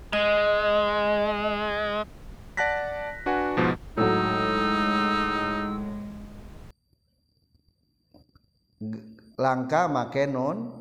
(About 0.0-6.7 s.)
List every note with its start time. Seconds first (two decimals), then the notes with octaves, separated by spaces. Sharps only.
0.13 G#3 D#5
2.57 D5 F#5 A5 F#6 A#6 B6
3.26 D4 F#4 B4 F#5 G#5
3.57 G#2 B2 F3
3.97 A2 F#3 G#3 D#4 E6